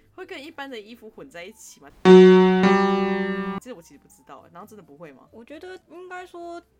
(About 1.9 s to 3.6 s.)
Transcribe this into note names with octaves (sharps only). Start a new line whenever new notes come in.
F#3
G3